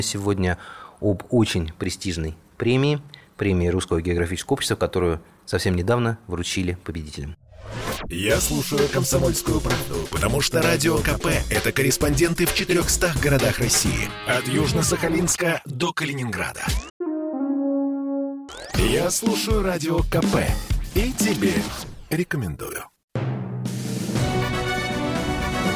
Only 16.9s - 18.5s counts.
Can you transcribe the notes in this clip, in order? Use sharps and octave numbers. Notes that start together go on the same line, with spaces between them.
F4
D#4
C4
C#4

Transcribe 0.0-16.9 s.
мы сегодня об очень престижной премии, премии Русского географического общества, которую совсем недавно вручили победителям. Я слушаю «Комсомольскую правду», потому что «Радио КП»— это корреспонденты в 400 городах России. От Южно-Сахалинска до Калининграда.